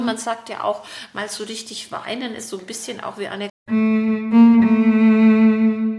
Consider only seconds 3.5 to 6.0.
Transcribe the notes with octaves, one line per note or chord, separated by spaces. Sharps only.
A3
A#3
A3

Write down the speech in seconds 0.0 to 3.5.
Man sagt ja auch, mal so richtig weinen ist so ein bisschen auch wie eine